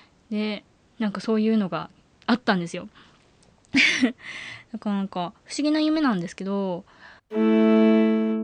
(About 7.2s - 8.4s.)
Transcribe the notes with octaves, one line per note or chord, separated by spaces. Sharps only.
A3 E4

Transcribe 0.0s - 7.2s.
でなんかそういうのがあったんですよ。なかなか不思議な夢なんですけど